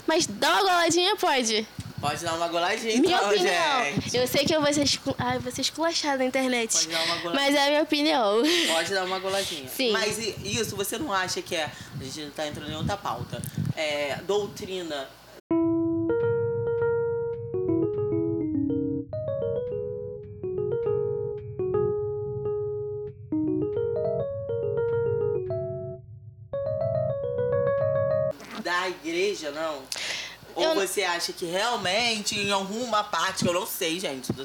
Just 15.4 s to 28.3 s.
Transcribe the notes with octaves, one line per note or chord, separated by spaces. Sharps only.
E4
A#4
A#4
A#4
A#4
F#4
E4
G#4
G#4
E4
D#4
C#4
A#4
D#5
C#5
A#4
B4
G#4
F#4
G#4
A#4
G#4
F#4
G#4
G#4
D#4
F#4
G#4
A#4
D#5
E5
C#5
A#4
G#4
A#4
A#4
G#4
G#4
F#4
E5
C#5
D#5
E5
D#5
C#5
B4
B4
C#5
C#5
D#5
C#5
D#5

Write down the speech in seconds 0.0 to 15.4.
Mas dá uma goladinha, pode. Pode dar uma goladinha, Minha então, opinião. gente. Eu sei que eu vou ser, escu... Ai, vou ser esculachada na internet. Pode dar uma goladinha. Mas é a minha opinião. Pode dar uma goladinha. Sim. Mas isso, você não acha que é. A gente não tá entrando em outra pauta. É doutrina